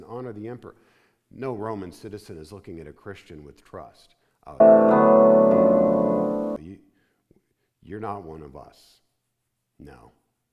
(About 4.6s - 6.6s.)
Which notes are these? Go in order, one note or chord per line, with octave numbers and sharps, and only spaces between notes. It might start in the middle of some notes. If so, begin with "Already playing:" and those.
Already playing: C3 E3 A3 D4
D3 F#3 B3
F#2 D3 F3